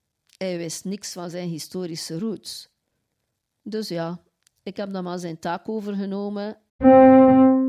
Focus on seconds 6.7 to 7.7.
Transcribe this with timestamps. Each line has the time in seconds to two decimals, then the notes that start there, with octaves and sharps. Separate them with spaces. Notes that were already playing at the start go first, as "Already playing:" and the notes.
6.83 C4